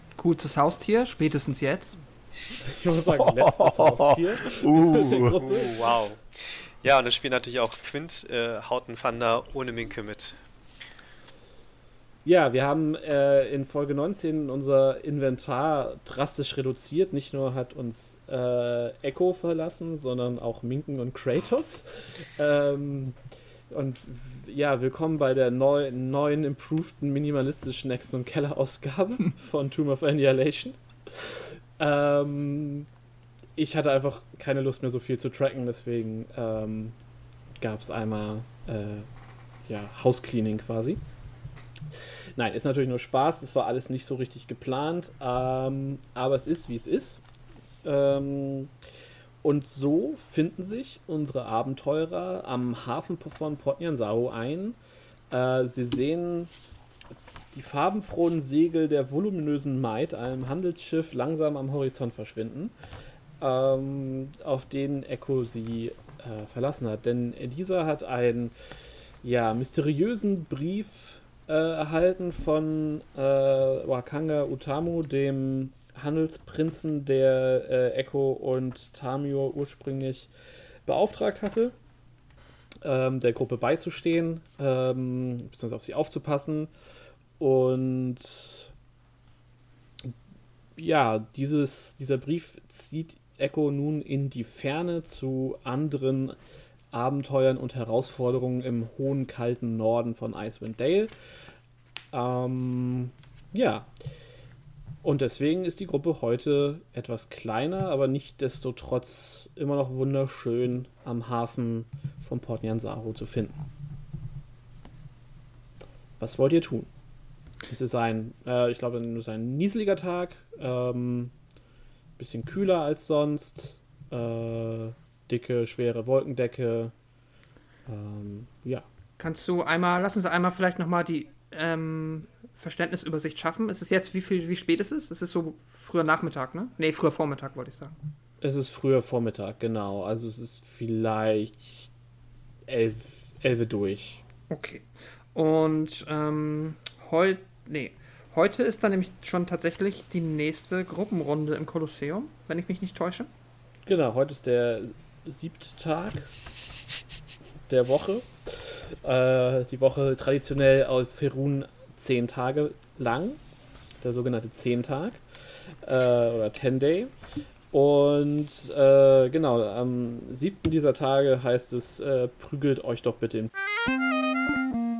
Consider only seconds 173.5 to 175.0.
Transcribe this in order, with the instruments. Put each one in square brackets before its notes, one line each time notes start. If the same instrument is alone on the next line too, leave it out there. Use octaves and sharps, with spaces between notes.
[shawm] G4
G#4
A#4
[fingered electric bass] C4 [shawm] C5
[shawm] F5
D#5
D#5
F5
[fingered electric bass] D4
C4
A#3